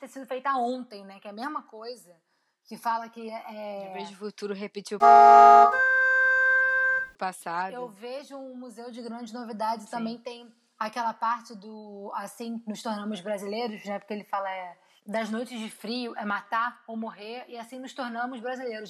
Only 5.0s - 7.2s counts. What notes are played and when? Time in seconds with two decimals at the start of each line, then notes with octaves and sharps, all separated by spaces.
5.01 A#3 G#4
5.73 C5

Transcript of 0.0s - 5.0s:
ter sido feita ontem, né, que é a mesma coisa. Que fala que é... Em vez de futuro repetir o